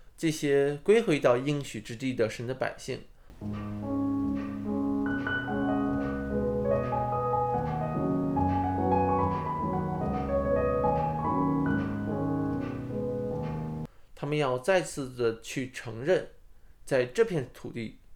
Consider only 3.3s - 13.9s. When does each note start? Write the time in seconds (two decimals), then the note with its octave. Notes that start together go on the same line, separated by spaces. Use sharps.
3.41 G#2
3.83 G#3 C#4
4.24 G#2
4.65 G#3 C#4
5.06 B2 F#6
5.27 F#6
5.47 G#3 C#4 F#5
5.68 D#5
5.89 C#2
6.30 B2 G#3 B3
6.65 C#5
6.71 B2 D#5
6.92 G#5
7.12 B3 D#6
7.33 G#5
7.54 D#2 F#5
7.81 D#5
7.95 C#3 F#3
8.36 F#2 G#5
8.55 G#5
8.64 F#5
8.78 F#3 B3
8.92 G#5
9.09 C#6
9.18 D#2 B5
9.46 B5
9.60 D#3 F#3
9.73 F#5
9.95 F#5
10.01 C#2 D#5
10.29 C#5
10.42 B2 B3 C#5
10.56 D#5
10.83 D#2 G#5
11.19 C#6
11.24 D#3 F#3 C#4 B5
11.66 G#2 F#6
12.07 D#3 G#3 C#4
12.48 B2
12.90 G#3 B3
13.31 D#2